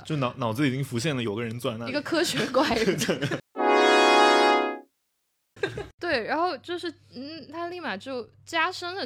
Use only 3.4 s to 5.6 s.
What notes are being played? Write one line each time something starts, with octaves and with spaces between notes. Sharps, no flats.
B3 C#4 D#4 F4 F#4 G#4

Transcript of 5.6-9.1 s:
对，然后就是，嗯，他立马就加深了。